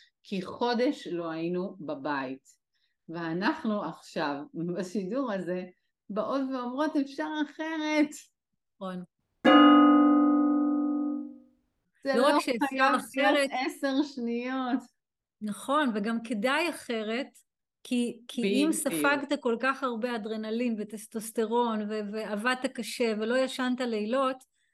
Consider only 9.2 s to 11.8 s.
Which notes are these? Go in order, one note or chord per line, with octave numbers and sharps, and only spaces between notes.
B3 D4 D#4 C5 F#5 D#6